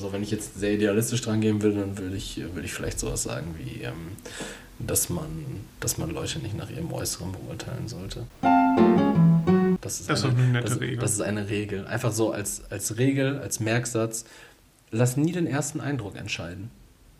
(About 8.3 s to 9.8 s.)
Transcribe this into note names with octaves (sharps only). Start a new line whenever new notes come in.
C4 F5 A5
F#3 A3 A#3 D#4 F4 G4
G#3 C#4
E3
F#3 F#4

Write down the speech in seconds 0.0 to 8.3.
So, wenn ich jetzt sehr idealistisch dran gehen will, dann würde ich, würde ich vielleicht sowas sagen wie, ähm, dass man, dass man Leute nicht nach ihrem Äußeren beurteilen sollte.